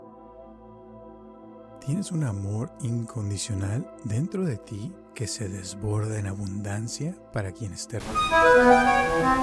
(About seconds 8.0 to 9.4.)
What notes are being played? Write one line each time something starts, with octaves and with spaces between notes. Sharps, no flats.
A2
D#6
E4
B4
B3
G5
C#5
E3
C4